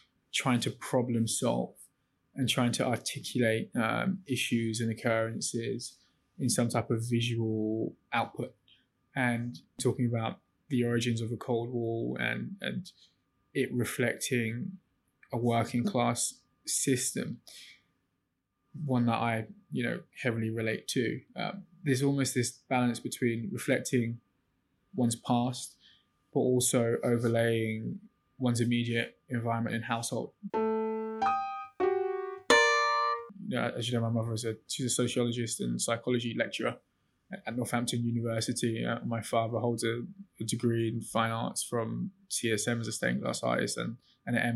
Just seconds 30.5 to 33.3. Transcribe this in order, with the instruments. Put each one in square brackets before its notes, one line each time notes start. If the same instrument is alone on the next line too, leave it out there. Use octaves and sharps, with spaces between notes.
[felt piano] A3
G5 D#6
F#4 G4
[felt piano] A#4 C6 [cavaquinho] D5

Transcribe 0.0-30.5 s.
trying to problem solve and trying to articulate um, issues and occurrences in some type of visual output and talking about the origins of the Cold Wall and, and it reflecting a working class system, one that I, you know, heavily relate to. Um, there's almost this balance between reflecting one's past, but also overlaying one's immediate environment and household.